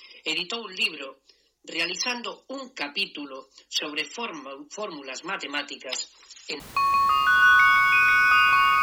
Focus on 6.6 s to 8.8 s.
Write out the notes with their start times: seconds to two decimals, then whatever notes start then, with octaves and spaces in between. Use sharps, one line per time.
6.77 C#6
6.94 C#6
7.09 D#6
7.27 F#6
7.42 F#6
7.59 C#7
7.76 C#7
7.92 D#7
8.08 C#7
8.31 D#6
8.53 C#6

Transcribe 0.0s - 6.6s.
editó un libro realizando un capítulo sobre fórmulas matemáticas en